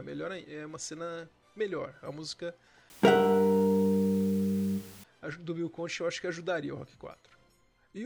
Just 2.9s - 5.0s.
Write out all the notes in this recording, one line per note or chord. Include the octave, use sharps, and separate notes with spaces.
G2 A#4 E5 F#5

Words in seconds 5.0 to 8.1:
do Bill Conte eu acho que ajudaria o Rock 4. E